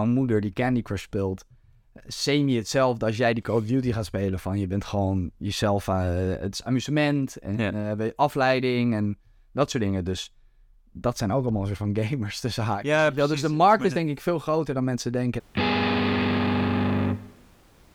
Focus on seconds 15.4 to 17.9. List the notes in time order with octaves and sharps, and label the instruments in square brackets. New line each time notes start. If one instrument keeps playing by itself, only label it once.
[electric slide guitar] G2 B3 G#4